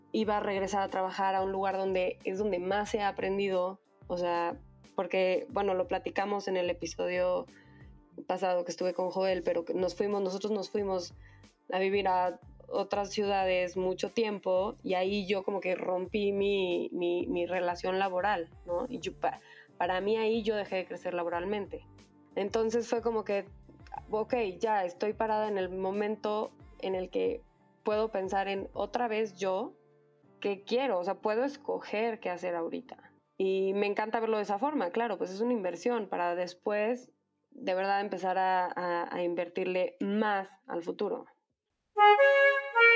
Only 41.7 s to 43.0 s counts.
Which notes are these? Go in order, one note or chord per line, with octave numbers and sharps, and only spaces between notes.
G#4
C#5
A#4